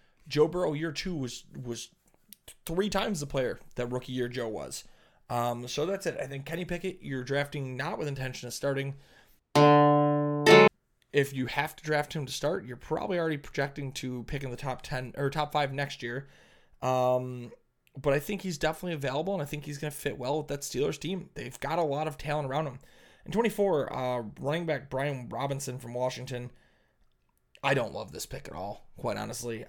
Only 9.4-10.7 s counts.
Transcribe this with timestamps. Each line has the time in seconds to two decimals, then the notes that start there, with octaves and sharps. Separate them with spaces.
9.55 D3
10.46 F#3 G#3 A4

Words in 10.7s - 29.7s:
if you have to draft him to start, you're probably already projecting to pick in the top 10 or top five next year. Um, but I think he's definitely available, and I think he's going to fit well with that Steelers team. They've got a lot of talent around him. And 24, uh, running back Brian Robinson from Washington. I don't love this pick at all, quite honestly.